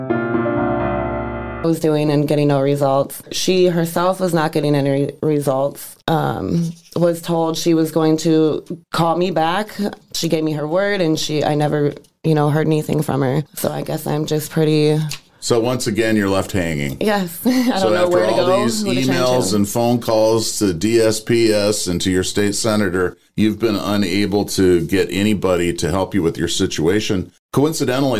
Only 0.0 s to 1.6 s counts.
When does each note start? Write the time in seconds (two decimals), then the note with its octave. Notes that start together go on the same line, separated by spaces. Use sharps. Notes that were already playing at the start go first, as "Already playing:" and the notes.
Already playing: C3
0.10 A#2 F4
0.34 A#2
0.45 D4
0.57 C2
0.80 C2